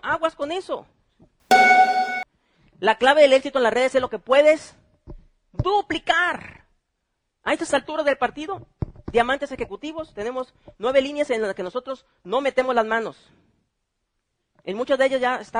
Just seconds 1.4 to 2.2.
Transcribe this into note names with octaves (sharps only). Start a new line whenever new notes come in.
F#5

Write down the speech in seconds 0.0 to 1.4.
aguas con eso.